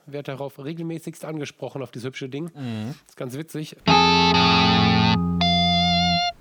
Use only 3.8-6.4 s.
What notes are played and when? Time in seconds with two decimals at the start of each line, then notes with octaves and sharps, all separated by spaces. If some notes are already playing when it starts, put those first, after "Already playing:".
3.88 F2 A3 G#4 A4 G#5
4.34 A2
5.41 F5